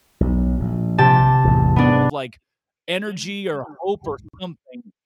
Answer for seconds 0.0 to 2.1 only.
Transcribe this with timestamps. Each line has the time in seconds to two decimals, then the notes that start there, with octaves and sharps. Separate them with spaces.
0.20 B1
0.60 A#1
0.98 C3 G4 A5
1.44 A1 E2
1.76 G#2 B3 D4